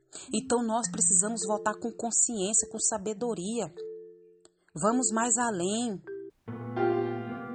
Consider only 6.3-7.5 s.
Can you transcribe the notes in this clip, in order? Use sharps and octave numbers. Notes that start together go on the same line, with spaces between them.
A#2 A3 B3
F4 G4
C3 A#3 B3